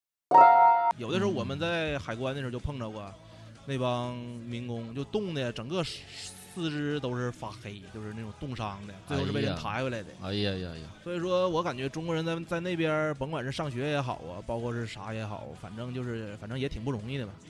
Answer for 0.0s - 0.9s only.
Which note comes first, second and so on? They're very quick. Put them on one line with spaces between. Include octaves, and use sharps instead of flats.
F#5 A#5 E6 F5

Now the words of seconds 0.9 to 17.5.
有的时候嗯我们在海关的时候就碰着过，那帮民工就冻的整个四肢都是发黑，就是那种冻伤的，最后是被人抬回来的。哎呀呀呀，所以说我感觉中国人在在那边儿，甭管是上学也好啊，包括是啥也好，反正就是反正也挺不容易的吧。